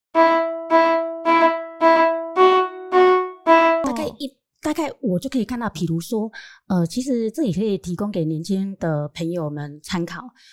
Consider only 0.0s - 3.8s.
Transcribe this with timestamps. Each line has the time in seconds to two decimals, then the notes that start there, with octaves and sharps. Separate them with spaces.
0.16 E4
0.71 E4
1.26 E4
1.81 E4
2.37 F#4
2.93 F#4
3.47 E4